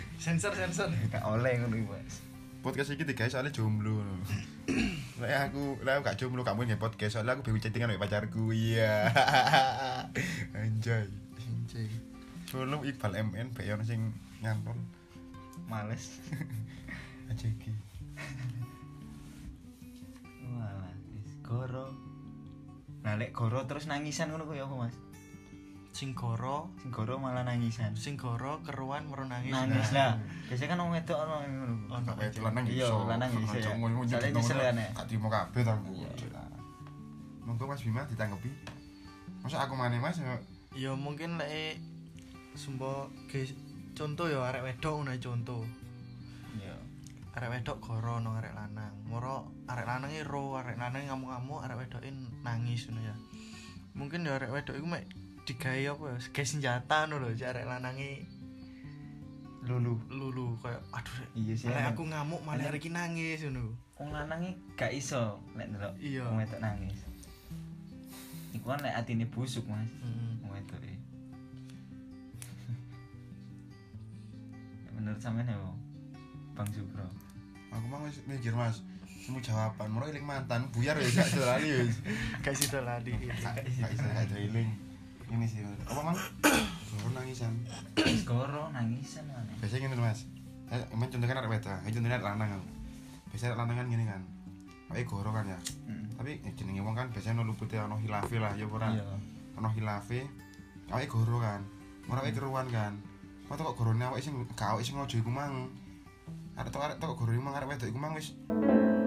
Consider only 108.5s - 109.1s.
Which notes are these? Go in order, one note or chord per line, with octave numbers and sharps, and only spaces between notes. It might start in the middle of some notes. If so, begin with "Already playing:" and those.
Already playing: G#2 A3 B3
C#4
A3 C4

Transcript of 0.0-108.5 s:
sensor sensor. Gak oleh ngono iki, Mas. podcast iki digawe soalnya jomblo. Lek aku, lek aku gak jomblo kamu nge podcast soalnya aku bingung chattingan sama pacarku. Iya. Anjay. Anjay. Solo Iqbal MN bae ono sing nyantol. Males. Anjay iki. Wis goro. Nah, lek goro terus nangisan ngono kuwi apa, Mas? Sing goro, Sing goro malah nangisan. sing goro keruan meru nangis. Nangis lah. Biasanya kan wong wedok ono ngono. Ono aja. lanang Iya, iso. lanang iso ya. Soalnya gitu, nyesel kan ya. Gak terima kabeh ta. Iya. Monggo Mas Bima ditanggapi. Masa aku maneh Mas ya mungkin lek sumbo ge contoh ya arek wedok ngono contoh. Iya. Arek wedok goro nang arek lanang. Moro arek lanang ro, arek lanang ngamuk-ngamuk, arek wedokin nangis ngono ya. Mungkin ya arek wedok iku mek digawe apa ya? Gawe senjata ngono lho, arek lanange Lulu. lulu kayak aduh Iya sih, aku ngamuk malah arek iki nangis ngono. Wong lanang gak iso lek ndelok Iya. wong wedok nangis. Iku kan lek atine busuk, Mas. Wong wedok e. Menurut sampean ya, Bang? Sugro. aku mau wis mikir Mas. Semu jawaban, moro eling mantan. Buyar ya gak lali ya. Gak gak iso gak iso eling. ini sih apa mang? Goro nangisan. Goro nangisan mana biasanya gini mas. Eh emang contohnya kan ada beta eh contohnya ada lanang kan biasanya ada lanang kan gini kan. Pakai goro kan ya. Mm. tapi eh, jenenge wong kan biasanya no lupute ono hilafe lah ya ora? Iya. Ono hilafe. Awake goro kan. Ora awake keruan kan. Kok kok gorone awake sing gak awake sing lojo iku mang arek tok arek tok iku mang arek wedok iku mang wis